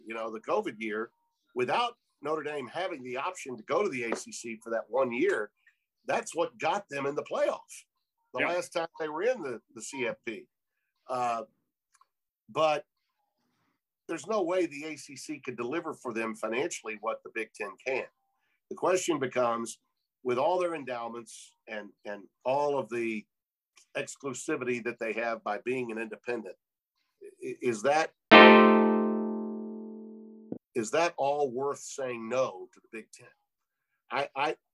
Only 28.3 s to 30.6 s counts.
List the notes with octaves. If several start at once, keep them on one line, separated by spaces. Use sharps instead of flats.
A3 D#4 F4 G4 A4 C5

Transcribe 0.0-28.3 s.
You know, the COVID year, without Notre Dame having the option to go to the ACC for that one year, that's what got them in the playoffs the yeah. last time they were in the, the CFP. Uh, but there's no way the ACC could deliver for them financially what the Big Ten can. The question becomes with all their endowments and, and all of the exclusivity that they have by being an independent, is that